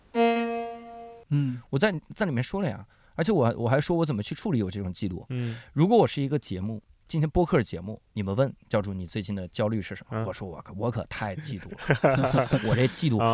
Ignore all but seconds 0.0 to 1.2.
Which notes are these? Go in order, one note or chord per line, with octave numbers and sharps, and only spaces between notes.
A#3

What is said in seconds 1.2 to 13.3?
嗯，我在在里面说了呀，而且我我还说我怎么去处理我这种嫉妒。嗯，如果我是一个节目。今天播客节目，你们问教主你最近的焦虑是什么？我说我可我可太嫉妒了， 我这嫉妒。